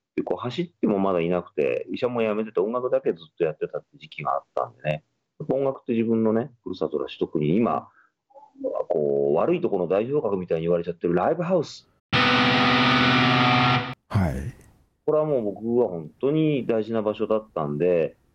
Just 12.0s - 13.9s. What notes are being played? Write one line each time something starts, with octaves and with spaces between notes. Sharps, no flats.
C3 B3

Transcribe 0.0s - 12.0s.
てこう走ってもまだいなくて、医者も辞めてて音楽だけずっとやってたって時期があったんでね、音楽って自分のね、ふるさとだし、特に今、こう、悪いところの代表格みたいに言われちゃってるライブハウス。